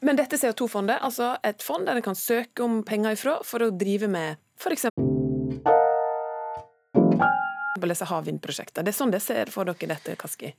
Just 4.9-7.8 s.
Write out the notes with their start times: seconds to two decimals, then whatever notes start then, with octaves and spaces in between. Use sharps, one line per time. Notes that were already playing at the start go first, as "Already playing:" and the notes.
4.97 D2 C3
5.66 A#4 D#5 F5 F#5 A5
6.94 E3 F#3 G#3 A#3 C#4
7.19 G5 G#5 F6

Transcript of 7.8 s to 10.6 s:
disse havvindprosjektene. Det er sånn det ser for dere dette, Kaski?